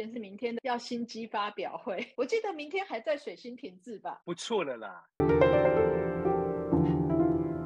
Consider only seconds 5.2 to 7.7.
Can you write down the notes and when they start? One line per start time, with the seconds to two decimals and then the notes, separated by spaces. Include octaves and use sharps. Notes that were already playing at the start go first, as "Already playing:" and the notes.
Already playing: E2 D3 F3 G4 A4
5.29 A#4
5.41 C5
5.53 D5
5.65 C5
5.77 A4
6.25 G4
6.72 E2 D3 F3
7.10 E4
7.20 F4